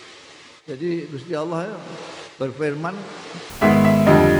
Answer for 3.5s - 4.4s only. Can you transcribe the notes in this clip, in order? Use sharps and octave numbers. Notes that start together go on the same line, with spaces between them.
G#2 D#3 G#3 B3 E5
E5
F2 D3 G3 D#5